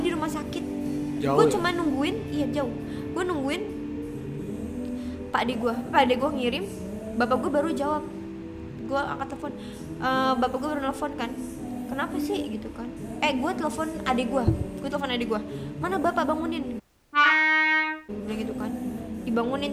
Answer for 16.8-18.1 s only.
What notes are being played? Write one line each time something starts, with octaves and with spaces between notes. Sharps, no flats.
D4
D#4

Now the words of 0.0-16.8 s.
di rumah sakit. Jauh gue ya? cuma nungguin iya jauh. Gue nungguin pak ade gue pak ade gue ngirim bapak gue baru jawab. Gue angkat telepon. Eh, bapak gue baru nelfon kan. Kenapa sih? Gitu kan eh gue telepon adik gue gue telepon adik gue mana bapak bangunin?